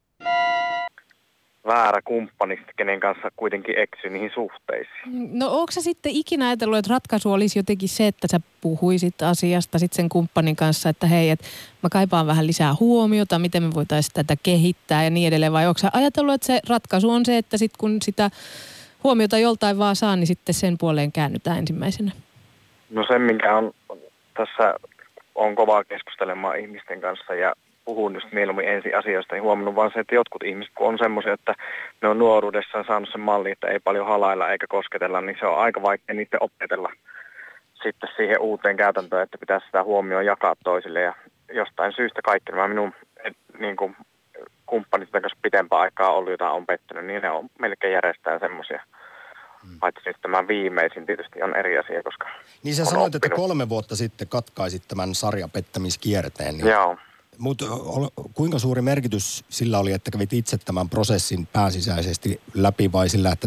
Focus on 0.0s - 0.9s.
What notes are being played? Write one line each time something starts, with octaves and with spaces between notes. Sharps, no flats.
F5 B5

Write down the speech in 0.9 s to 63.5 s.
väärä kumppani, kenen kanssa kuitenkin eksy niihin suhteisiin. No onko sä sitten ikinä ajatellut, että ratkaisu olisi jotenkin se, että sä puhuisit asiasta sitten sen kumppanin kanssa, että hei, että mä kaipaan vähän lisää huomiota, miten me voitaisiin tätä kehittää ja niin edelleen, vai onko sä ajatellut, että se ratkaisu on se, että sitten kun sitä huomiota joltain vaan saa, niin sitten sen puoleen käännytään ensimmäisenä? No se, minkä on tässä on kovaa keskustelemaan ihmisten kanssa ja puhun just mieluummin ensi asioista, niin huomannut vaan se, että jotkut ihmiset, kun on semmoisia, että ne on nuoruudessaan saanut sen malli, että ei paljon halailla eikä kosketella, niin se on aika vaikea niiden opetella sitten siihen uuteen käytäntöön, että pitää sitä huomioon jakaa toisille. Ja jostain syystä kaikki nämä minun et, niin kuin, kumppanit, jotka pitempään aikaa ollut, jota on pettynyt, niin ne on melkein järjestään semmoisia. Hmm. Paitsi nyt tämä viimeisin tietysti on eri asia, koska Niin sä sanoit, oppinut. että kolme vuotta sitten katkaisit tämän sarjapettämiskierteen. Niin Joo. Mutta kuinka suuri merkitys sillä oli, että kävit itse tämän prosessin pääsisäisesti läpi vai sillä, että